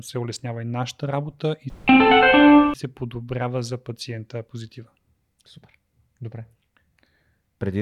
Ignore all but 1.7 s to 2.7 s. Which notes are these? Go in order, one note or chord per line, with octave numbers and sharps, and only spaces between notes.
C4
A4
F#5
C5
D4